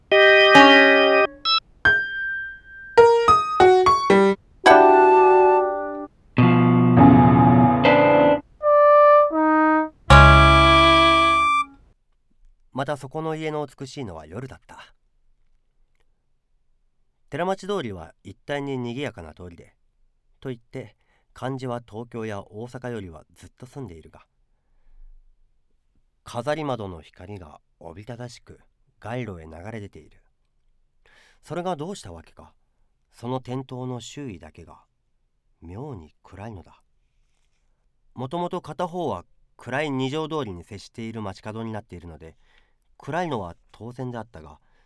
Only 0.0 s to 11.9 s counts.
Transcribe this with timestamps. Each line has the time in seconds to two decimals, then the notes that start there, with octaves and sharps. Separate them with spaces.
0.12 G4 D#5
0.55 C#4
1.45 E6
1.85 G6
2.98 A#4
3.28 D#6
3.60 F#4
3.86 C#6
4.10 G3
4.66 D4 E4 F#4 G4 F#5 G5 A5
6.38 B2 F3
6.97 A1 E2 C#3
7.85 D4 B4 C5
8.63 D5
9.33 D#4
10.10 C#2 G#3 C#4 E4 D6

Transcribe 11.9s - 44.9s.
またそこの家の美しいのは夜だった。寺町通りは一帯に賑やかな通りでと言って漢字は東京や大阪よりはずっと住んでいるが飾り窓の光がおびただしく街路へ流れ出ている。それがどうしたわけか。その店頭の周囲だけが妙に暗いのだ。もともと片方は暗い二条通りに接している街角になっているので暗いのは当然であったが